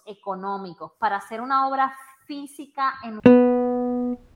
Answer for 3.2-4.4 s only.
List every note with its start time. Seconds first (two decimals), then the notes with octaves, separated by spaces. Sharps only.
3.26 B3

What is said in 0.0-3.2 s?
económicos para hacer una obra física en